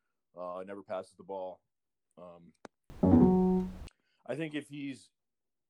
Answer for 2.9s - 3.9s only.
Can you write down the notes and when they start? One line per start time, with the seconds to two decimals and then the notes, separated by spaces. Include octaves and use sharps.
3.03 F#2
3.11 E2
3.20 F#3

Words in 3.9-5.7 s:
I think if he's,